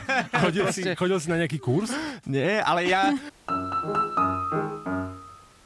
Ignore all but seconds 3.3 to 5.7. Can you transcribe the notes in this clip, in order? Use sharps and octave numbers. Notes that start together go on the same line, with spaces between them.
F#2 E6
E6
D#3 G#3
E6
F#2 D#6
D#3 G#3
F#2